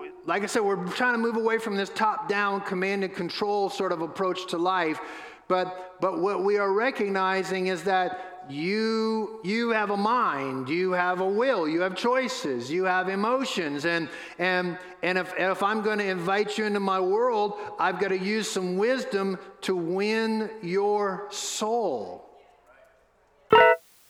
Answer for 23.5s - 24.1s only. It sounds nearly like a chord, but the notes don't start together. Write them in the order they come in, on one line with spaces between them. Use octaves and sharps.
A4 A#5 B4 E5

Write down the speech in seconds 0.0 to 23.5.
like I said, we're trying to move away from this top down command and control sort of approach to life. But, but what we are recognizing is that you you have a mind you have a will you have choices you have emotions and and and if, if i'm going to invite you into my world i've got to use some wisdom to win your soul